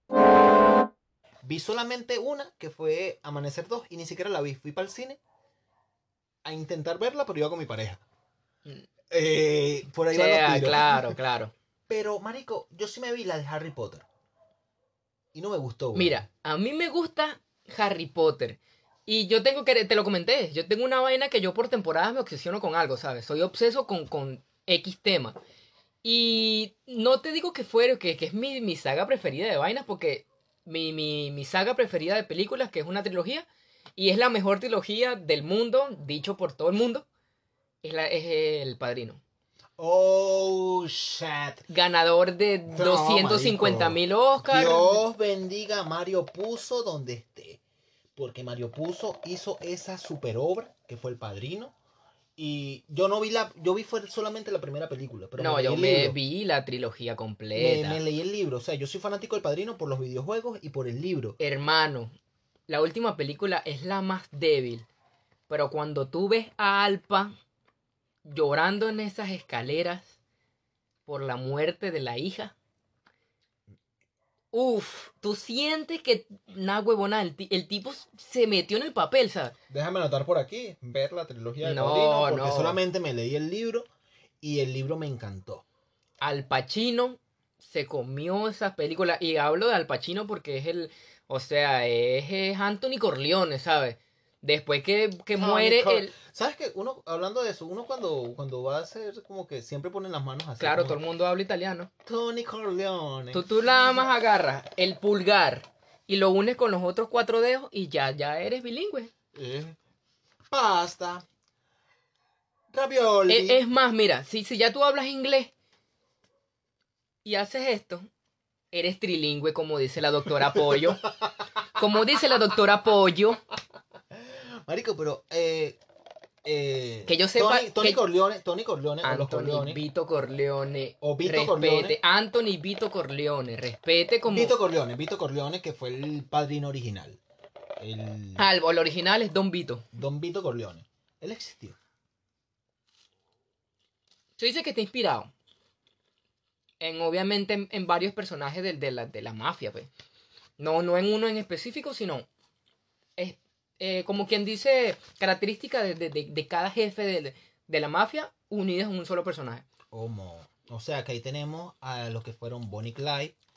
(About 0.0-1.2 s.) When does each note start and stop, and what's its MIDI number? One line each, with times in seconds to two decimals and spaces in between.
0.12 0.81 56
0.12 0.81 57
0.12 0.81 59
0.12 0.81 60
0.12 0.81 62
0.12 0.81 72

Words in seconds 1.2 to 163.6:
Vi solamente una que fue Amanecer 2 y ni siquiera la vi. Fui para el cine a intentar verla, pero iba con mi pareja. Mm. Eh, por ahí van los sea, tiros. claro, claro. Pero, marico, yo sí me vi la de Harry Potter. Y no me gustó, güey. Mira, a mí me gusta Harry Potter. Y yo tengo que, te lo comenté, yo tengo una vaina que yo por temporadas me obsesiono con algo, ¿sabes? Soy obseso con, con X tema. Y no te digo que fuera, que, que es mi, mi saga preferida de vainas, porque mi, mi, mi saga preferida de películas, que es una trilogía, y es la mejor trilogía del mundo, dicho por todo el mundo, es, la, es El Padrino. Oh, shit. Ganador de No, 250 mil Oscars. Dios bendiga a Mario Puzo donde esté. Porque Mario Puzo hizo esa super obra que fue El Padrino. Y yo no vi la. Yo vi fue solamente la primera película. Pero no, me yo me vi la trilogía Me, completa. me leí el libro. O sea, yo soy fanático del Padrino por los videojuegos y por el libro. Hermano, la última película es la más débil. Pero cuando tú ves a Alpa llorando en esas escaleras por la muerte de la hija. Uf, tú sientes que, na huevona, el, el tipo se metió en el papel, ¿sabes? Déjame anotar por aquí, ver la trilogía del No, Padrino. Porque no. solamente me leí el libro y el libro me encantó. Al Pacino se comió esa película. Y hablo de Al Pacino porque es el. O sea, es, es Anthony Corleone, ¿sabes? Después que, que muere Cor- el. ¿Sabes qué? Uno, hablando de eso, uno cuando, cuando va a hacer como que siempre ponen las manos así. Claro, como, todo el mundo habla italiano. Tony Corleone. Tú, tú nada más agarras el pulgar y lo unes con los otros cuatro dedos y ya, ya eres bilingüe. Eh, Pasta. Ravioli. Eh, es más, mira, si, si ya tú hablas inglés y haces esto, eres trilingüe, como dice la doctora Pollo. Como dice la doctora Pollo, Marico, pero eh, eh, Que yo sepa Tony, Tony que- Corleone, Tony Corleone, o los Anthony Corleone. Vito Corleone. O Vito respete. Corleone. Anthony Vito Corleone, respete como. Vito Corleone, Vito Corleone, que fue el padrino original. El el, el original es Don Vito. Don Vito Corleone. Él existió. Tú dices que está inspirado. En, obviamente, en, en varios personajes del- de, la, de la mafia, pues. No, no en uno en específico, sino. Es eh, como quien dice, característica de, de- de- de cada jefe de, de la mafia unidas en un solo personaje. Como, o sea, que ahí tenemos a los que fueron Bonnie Clyde.